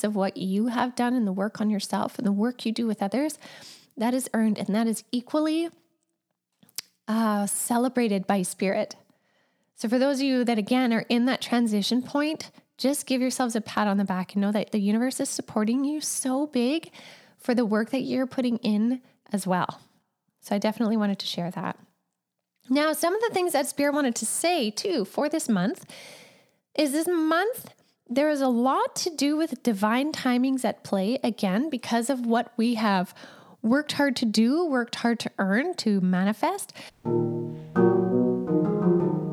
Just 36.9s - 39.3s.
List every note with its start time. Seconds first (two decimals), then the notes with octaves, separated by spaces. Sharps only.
37.05 A#2 D#3
37.76 A#2 F#3
38.11 B2
38.47 D#3 F3
38.65 G#3
38.82 F3 F#3
39.00 D#3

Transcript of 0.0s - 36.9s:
of what you have done and the work on yourself and the work you do with others, that is earned and that is equally uh, celebrated by spirit. So, for those of you that again are in that transition point, just give yourselves a pat on the back and know that the universe is supporting you so big for the work that you're putting in as well. So I definitely wanted to share that. Now, some of the things that Spirit wanted to say too for this month is this month there is a lot to do with divine timings at play again because of what we have worked hard to do, worked hard to earn, to manifest.